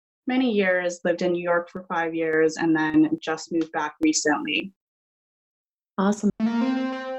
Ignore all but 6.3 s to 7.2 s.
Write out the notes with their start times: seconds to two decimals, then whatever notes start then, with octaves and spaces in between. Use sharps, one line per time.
6.40 A3
6.46 A#3
6.61 C4
6.77 C4
6.92 C4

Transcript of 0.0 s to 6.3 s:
many years, lived in New York for five years, and then just moved back recently. Awesome.